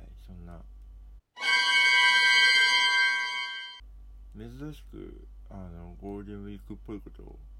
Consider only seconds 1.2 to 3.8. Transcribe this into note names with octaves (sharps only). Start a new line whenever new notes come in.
B5 C#6 G6 C7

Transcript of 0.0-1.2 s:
はい。そんな